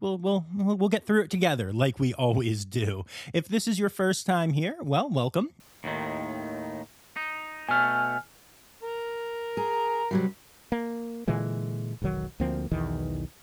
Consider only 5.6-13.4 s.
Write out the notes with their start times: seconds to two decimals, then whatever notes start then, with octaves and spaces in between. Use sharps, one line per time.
5.84 D#2 A2 D#3
7.16 D#4
7.69 B2 A3 G#5 F6
8.83 A#4
9.57 G#4 A#5
10.11 C3 F#3 G3
10.72 A#3
11.28 A#2 D3 E3 G#3
12.02 E1 B1 D#3 F#3
12.40 D2 F3 A#3 C4
12.71 B1 E2 D#3 E3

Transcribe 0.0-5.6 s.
We'll, we'll we'll get through it together like we always do. If this is your first time here, well, welcome.